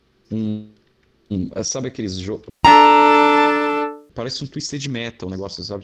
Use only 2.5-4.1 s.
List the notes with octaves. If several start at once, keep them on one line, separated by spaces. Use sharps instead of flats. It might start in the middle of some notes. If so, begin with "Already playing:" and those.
D4 A4 A#5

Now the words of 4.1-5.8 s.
Parece um Twisted Metal, o negócio, sabe?